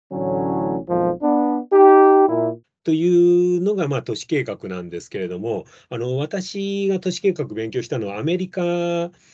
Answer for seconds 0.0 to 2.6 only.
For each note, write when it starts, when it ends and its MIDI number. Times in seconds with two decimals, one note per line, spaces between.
0.12 0.78 33
0.12 0.78 45
0.12 0.78 50
0.12 0.78 54
0.12 0.78 61
0.89 1.12 35
0.89 1.12 41
0.89 1.12 44
0.89 1.12 51
0.89 1.12 53
1.22 1.59 59
1.22 1.59 62
1.73 2.28 63
1.73 2.28 67
2.28 2.49 46
2.28 2.49 64